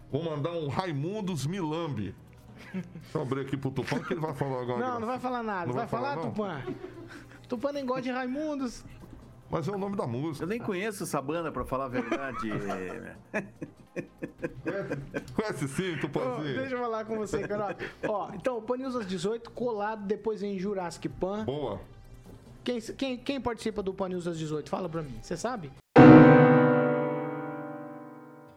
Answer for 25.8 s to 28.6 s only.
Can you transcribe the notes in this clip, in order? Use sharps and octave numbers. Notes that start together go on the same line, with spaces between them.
B2 D3 D#3 B3 C4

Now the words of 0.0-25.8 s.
Vou mandar um Raimundos Milambi. Deixa eu abrir aqui pro Tupã, que ele vai falar agora. Não, não vai falar nada. Não vai, vai falar, falar? Tupã? Tupã nem gosta de Raimundos. Mas é o nome da música. Eu nem conheço essa banda, pra falar a verdade. Conhece sim, Ô, Tupãzinho? deixa eu falar com você, Carol. Ó, então, o Pan News às 18, colado, depois vem Jurassic Pan. Boa. Quem, quem, quem participa do Pan News às 18? Fala pra mim. Você sabe?